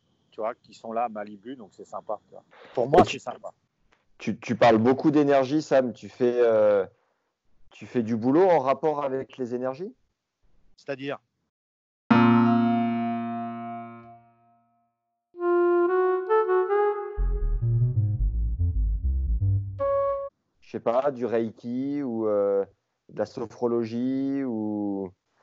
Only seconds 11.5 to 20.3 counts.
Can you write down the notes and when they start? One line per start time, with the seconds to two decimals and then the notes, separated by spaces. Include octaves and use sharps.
12.11 A#2 C4 A5 E6
12.46 F5
15.36 F4
15.88 F#4
16.29 A4
16.47 F#4
16.69 G#4
17.17 F1
17.40 D#1
17.61 A#2
17.80 B2
17.95 G#2
18.19 G1
18.32 A1
18.59 F2
18.74 G#1
19.03 C2
19.27 A1
19.40 G2
19.80 C#5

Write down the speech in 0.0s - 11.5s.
tu vois, qui sont là à Malibu, donc c'est sympa. tu vois. Pour moi, c'est sympa. tu, tu parles beaucoup d'énergie, Sam. Tu fais, euh, tu fais du boulot en rapport avec les énergies? C'est-à-dire,